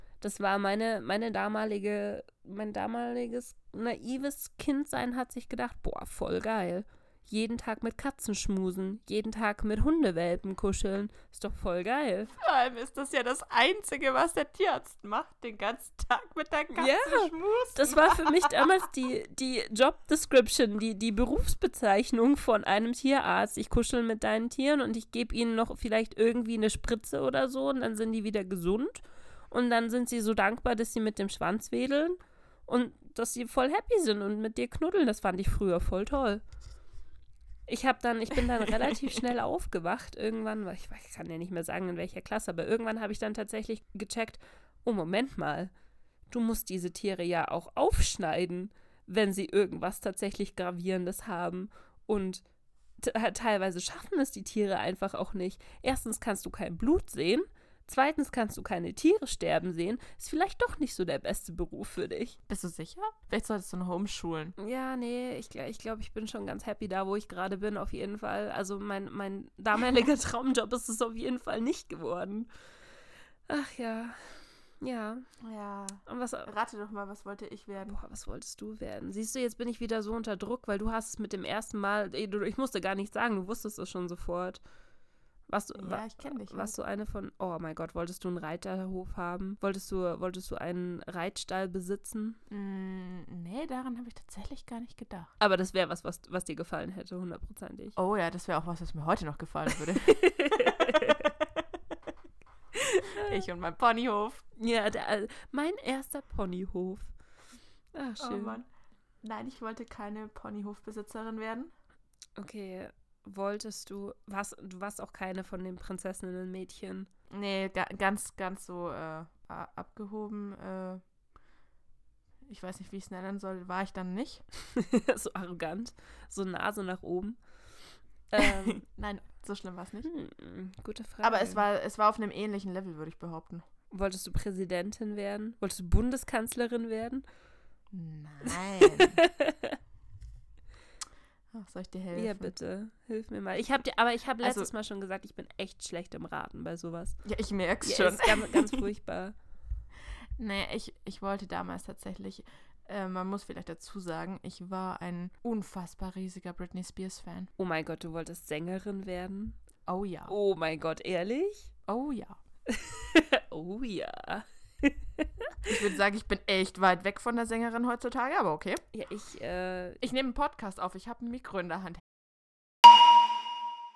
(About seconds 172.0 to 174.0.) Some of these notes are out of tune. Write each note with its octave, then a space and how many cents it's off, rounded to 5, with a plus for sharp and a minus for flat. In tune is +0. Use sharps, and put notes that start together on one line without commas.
A#5 +40